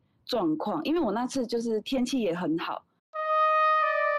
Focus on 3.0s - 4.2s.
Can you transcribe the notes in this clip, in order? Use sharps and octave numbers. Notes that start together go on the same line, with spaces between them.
D#5
D5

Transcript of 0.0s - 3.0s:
状况。因为我那次就是天气也很好。